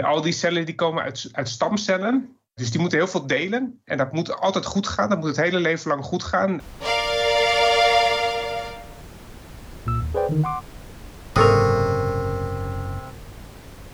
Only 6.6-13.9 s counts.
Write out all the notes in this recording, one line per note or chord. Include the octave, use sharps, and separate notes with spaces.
A#4 D5 F5
C2 A#2 E6
D#2
G#4 B4 C5 D5 G5
D3 D#3
F#5 C6 D6
F#1 G#2 C3 A4 A#4 C#6 D#6 E6